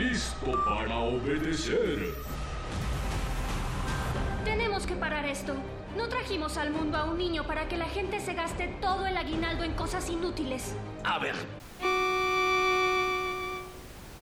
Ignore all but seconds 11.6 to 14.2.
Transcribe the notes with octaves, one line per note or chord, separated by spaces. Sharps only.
F#4 D6